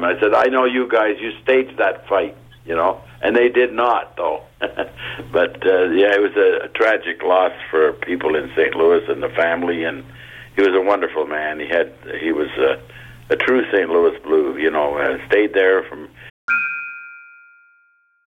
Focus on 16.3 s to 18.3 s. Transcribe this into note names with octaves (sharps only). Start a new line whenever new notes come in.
F6 G6 D7 D#7